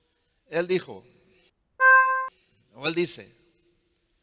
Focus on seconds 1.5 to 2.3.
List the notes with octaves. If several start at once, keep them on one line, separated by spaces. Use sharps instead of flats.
C5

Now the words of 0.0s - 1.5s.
Él dijo,